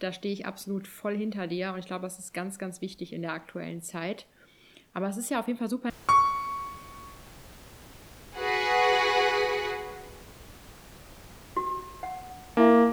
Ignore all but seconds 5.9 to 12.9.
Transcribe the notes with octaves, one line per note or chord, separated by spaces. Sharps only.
C#6
F#4 G#4 B4 F#5
F#4
F#5
A#3 D4 E4 E5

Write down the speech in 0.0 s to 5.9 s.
da stehe ich absolut voll hinter dir und ich glaube, das ist ganz, ganz wichtig in der aktuellen Zeit. Aber es ist ja auf jeden Fall super